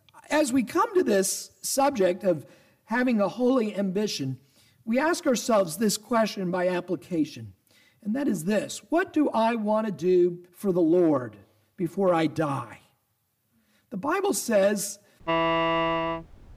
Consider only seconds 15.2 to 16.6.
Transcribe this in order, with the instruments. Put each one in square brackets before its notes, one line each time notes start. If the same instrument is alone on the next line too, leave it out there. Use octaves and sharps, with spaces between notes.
[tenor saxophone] E3